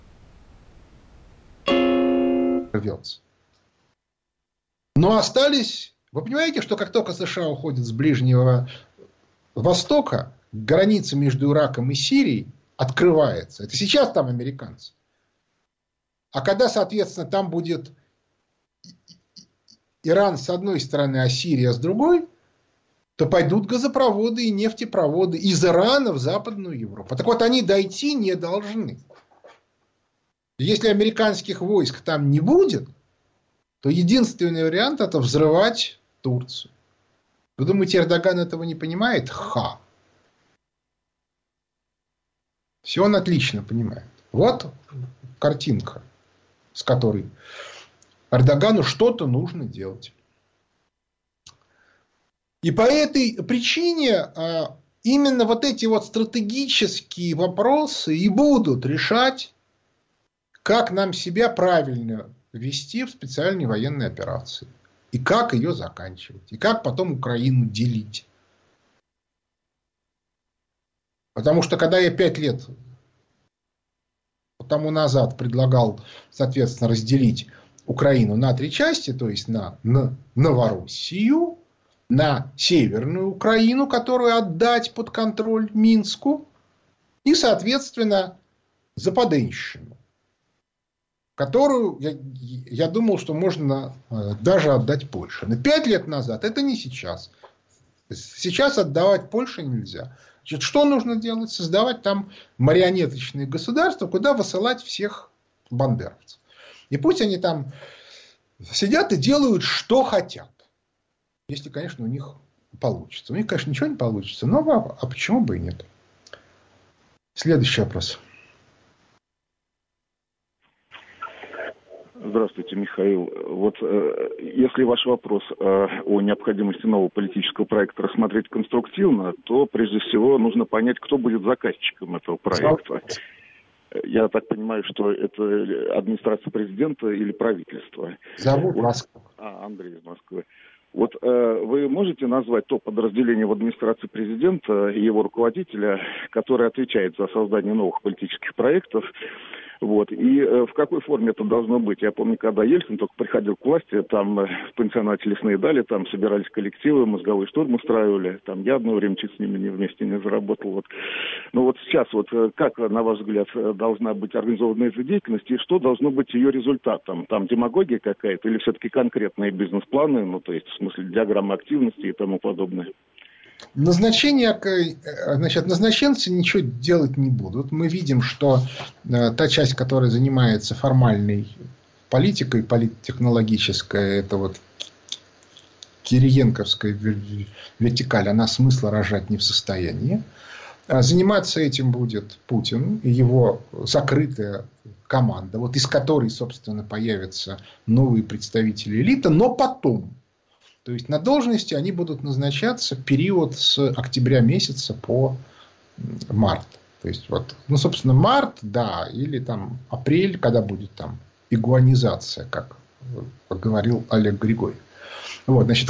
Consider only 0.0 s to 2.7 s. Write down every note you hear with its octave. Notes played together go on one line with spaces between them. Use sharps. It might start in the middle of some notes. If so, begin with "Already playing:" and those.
C4 F4 G#4 C#5